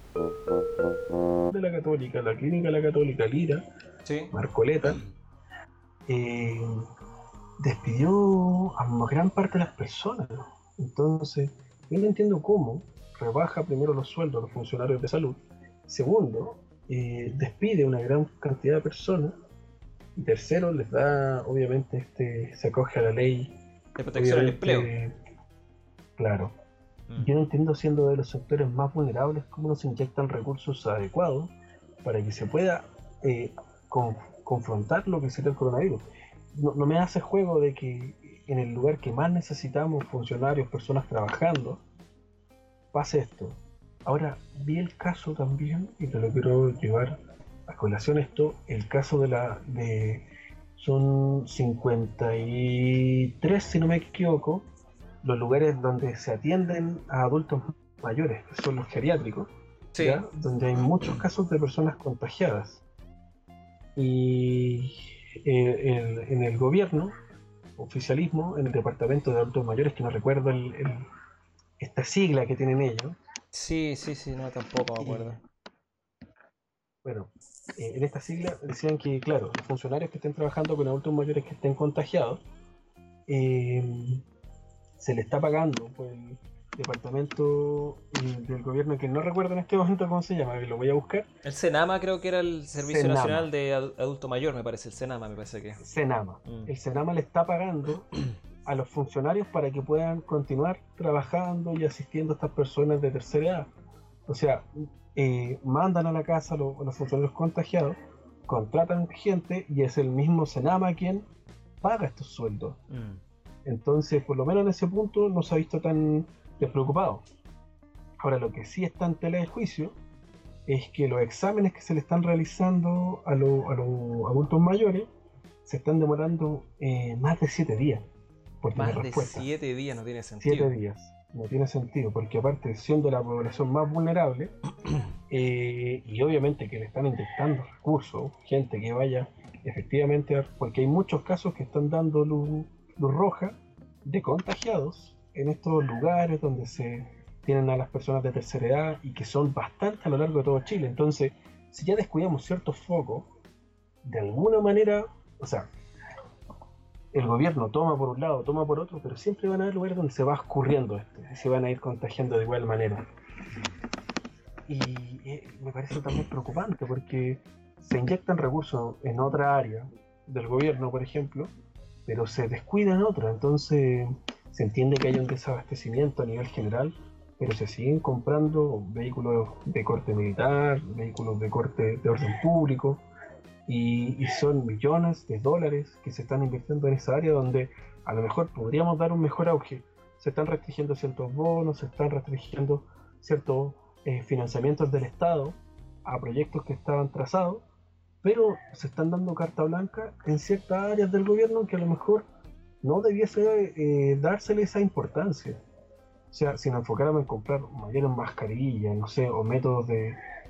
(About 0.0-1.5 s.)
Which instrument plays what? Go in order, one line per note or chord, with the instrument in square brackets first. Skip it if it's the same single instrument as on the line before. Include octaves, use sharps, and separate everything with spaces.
[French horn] E2 [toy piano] A4
[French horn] F2 [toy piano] A#4
[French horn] F2 [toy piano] B4
[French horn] F2